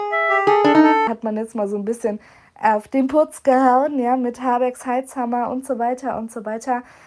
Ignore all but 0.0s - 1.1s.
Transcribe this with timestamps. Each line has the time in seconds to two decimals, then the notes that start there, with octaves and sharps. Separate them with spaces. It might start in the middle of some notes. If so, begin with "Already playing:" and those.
Already playing: G#4
0.12 E5
0.29 G4
0.47 G#4 A4
0.64 D4 A4
0.75 D#4
0.83 A4